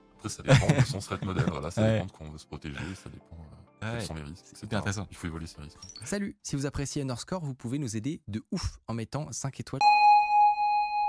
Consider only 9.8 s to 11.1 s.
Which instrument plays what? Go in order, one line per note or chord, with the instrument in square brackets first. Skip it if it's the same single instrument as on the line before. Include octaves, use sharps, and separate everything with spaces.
[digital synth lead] G#5